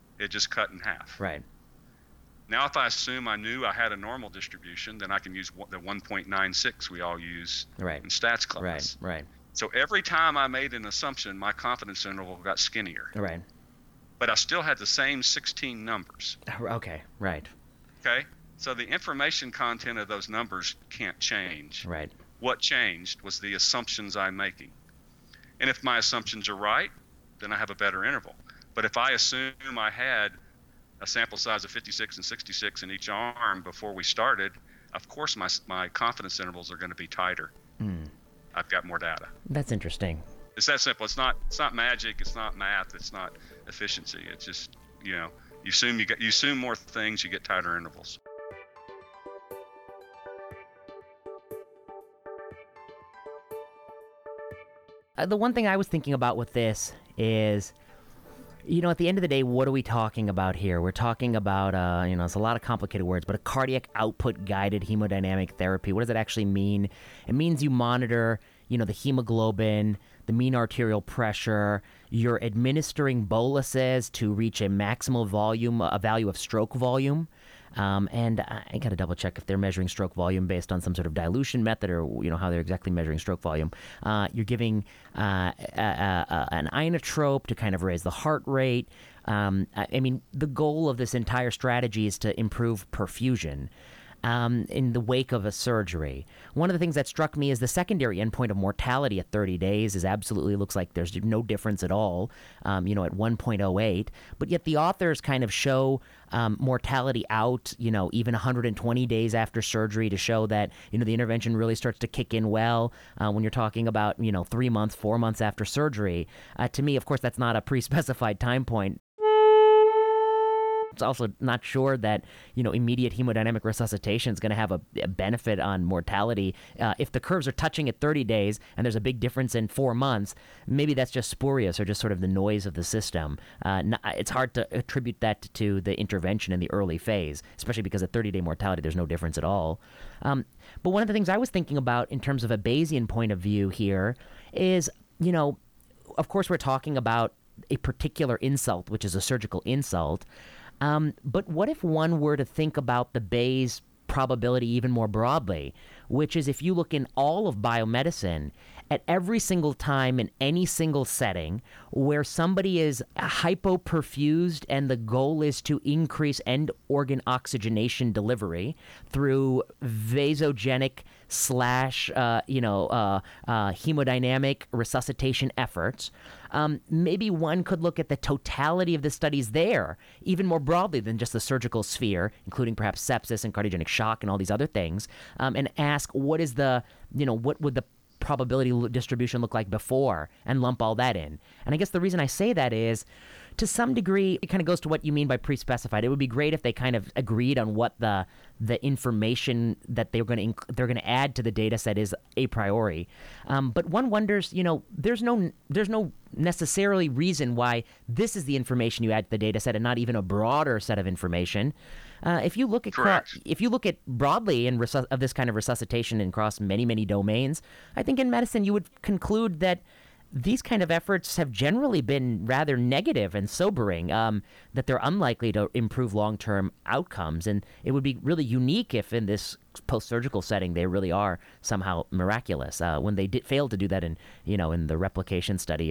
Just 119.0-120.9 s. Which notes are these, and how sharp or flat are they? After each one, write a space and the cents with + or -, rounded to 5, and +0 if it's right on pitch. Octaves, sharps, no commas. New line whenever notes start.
A4 -30
A4 +0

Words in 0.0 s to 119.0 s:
It just cut in half. Right. Now, if I assume I knew I had a normal distribution, then I can use the 1.96 we all use Right. in stats class. Right. Right. So every time I made an assumption, my confidence interval got skinnier, Right. but I still had the same 16 numbers. Oh, okay. Right. Okay, so the information content of those numbers can't change. Right. What changed was the assumptions I'm making, and if my assumptions are right, then I have a better interval. But if I assume I had a sample size of 56 and 66 in each arm before we started, of course my my confidence intervals are going to be tighter. Hmm. I've got more data. That's interesting. It's that simple. It's not it's not magic. It's not math. It's not efficiency. It's just you know you assume you get you assume more things, you get tighter intervals. Uh, the one thing I was thinking about with this is, you know, at the end of the day, what are we talking about here? We're talking about, uh, you know, it's a lot of complicated words, but a cardiac output guided hemodynamic therapy. What does it actually mean? It means you monitor, you know, the hemoglobin, the mean arterial pressure. You're administering boluses to reach a maximal volume, a value of stroke volume. Um, and I, I got to double check if they're measuring stroke volume based on some sort of dilution method or you know how they're exactly measuring stroke volume. Uh, you're giving uh, a, a, an inotrope to kind of raise the heart rate. Um, I, I mean, the goal of this entire strategy is to improve perfusion. Um, in the wake of a surgery. One of the things that struck me is the secondary endpoint of mortality at 30 days is absolutely looks like there's no difference at all, um, you know, at 1.08. But yet the authors kind of show um, mortality out, you know, even 120 days after surgery to show that, you know, the intervention really starts to kick in well uh, when you're talking about, you know, three months, four months after surgery. Uh, to me, of course, that's not a pre specified time point.